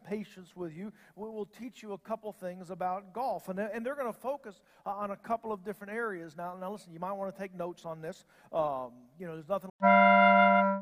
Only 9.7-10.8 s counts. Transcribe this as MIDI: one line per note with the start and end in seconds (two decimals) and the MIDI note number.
9.83 10.78 55
9.83 10.59 77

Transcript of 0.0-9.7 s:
patience with you will, will teach you a couple things about golf. And and they're going to focus on a couple of different areas. Now, now listen, you might want to take notes on this. Um, you know, there's nothing